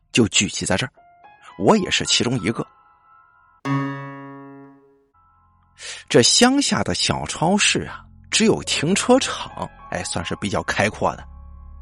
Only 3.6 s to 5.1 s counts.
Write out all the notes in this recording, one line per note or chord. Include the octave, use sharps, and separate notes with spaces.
C#3